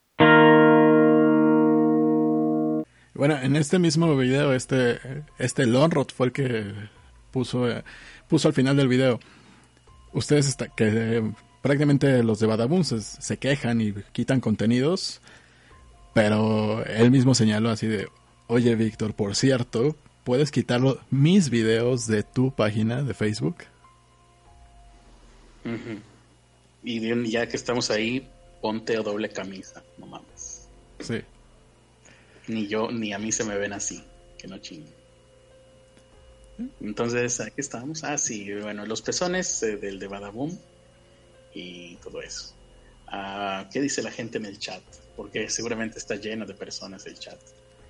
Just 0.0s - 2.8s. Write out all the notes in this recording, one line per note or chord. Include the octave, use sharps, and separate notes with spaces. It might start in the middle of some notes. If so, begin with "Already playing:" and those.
D#3 A#3 F4 A#4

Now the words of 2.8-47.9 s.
Bueno, en este mismo video, este, este Lonrod fue el que puso, puso al final del video. Ustedes está, que eh, prácticamente los de Badabun se, quejan y quitan contenidos, pero él mismo señaló así de, oye Víctor, por cierto, ¿puedes quitar mis videos de tu página de Facebook? Y ya que estamos ahí, ponte doble camisa, no mames. Sí. Ni yo, ni a mí se me ven así, que no chinguen. Entonces, aquí estamos. Ah, sí, bueno, los pezones eh, del de Badaboom y todo eso. Ah, ¿Qué dice la gente en el chat? Porque seguramente está lleno de personas el chat.